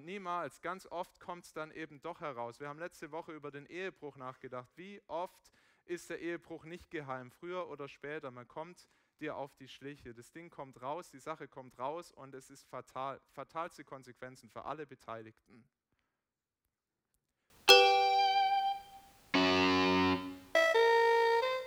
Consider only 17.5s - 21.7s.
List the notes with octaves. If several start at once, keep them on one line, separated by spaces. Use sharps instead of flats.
G4 B4 G5
C#4 F#4
E5
A#4
C5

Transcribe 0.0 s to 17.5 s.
niemals. Ganz oft kommt es dann eben doch heraus. Wir haben letzte Woche über den Ehebruch nachgedacht. Wie oft ist der Ehebruch nicht geheim, früher oder später? Man kommt dir auf die Schliche. Das Ding kommt raus, die Sache kommt raus und es ist fatal, fatalste Konsequenzen für alle Beteiligten.